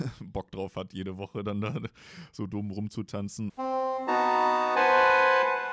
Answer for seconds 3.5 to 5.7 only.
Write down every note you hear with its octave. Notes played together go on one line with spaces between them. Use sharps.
C4
B3 D#4 F#4 A5 A#5
B4 C5 F#5 G#5 A5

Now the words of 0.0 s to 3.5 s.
Bock drauf hat, jede Woche dann da so dumm rumzutanzen.